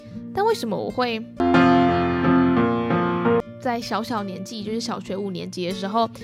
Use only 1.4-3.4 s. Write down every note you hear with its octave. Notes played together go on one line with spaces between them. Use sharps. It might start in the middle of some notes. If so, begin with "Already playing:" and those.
Already playing: F2 F4
C3 F3 F4
F2
C3 F3
A#2
F3
A#2 A#4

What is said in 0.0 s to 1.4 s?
但为什么我会？